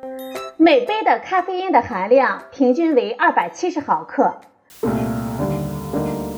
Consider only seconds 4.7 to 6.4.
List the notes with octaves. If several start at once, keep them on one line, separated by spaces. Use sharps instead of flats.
C2 A#2 A3
D#2 D3 G3
D2 D3 G3 A#3 D#4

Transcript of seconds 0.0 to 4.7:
每杯的咖啡因的含量平均为二百七十毫克，